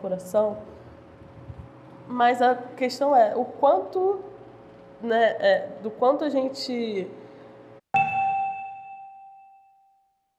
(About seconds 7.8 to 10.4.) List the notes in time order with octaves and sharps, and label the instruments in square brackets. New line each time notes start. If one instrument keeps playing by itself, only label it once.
[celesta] G5 E7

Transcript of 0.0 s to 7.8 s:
coração mas a questão é o quanto, né, é, do quanto a gente